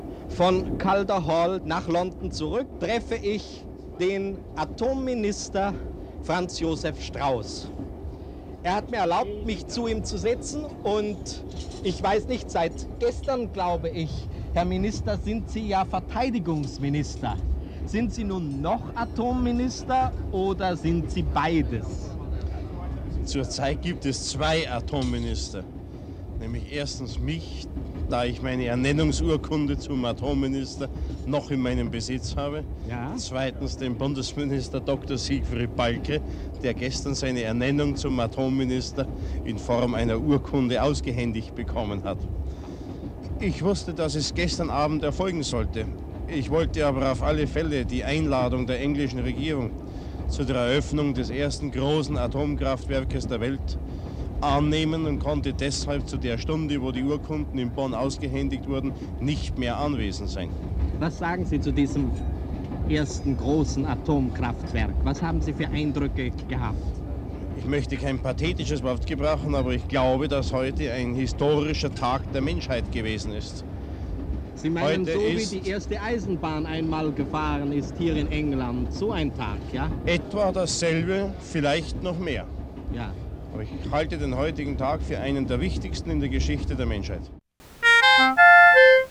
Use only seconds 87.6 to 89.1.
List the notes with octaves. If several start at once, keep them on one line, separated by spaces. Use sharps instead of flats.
A#4
C5 G#5
C4
F5 A5
C5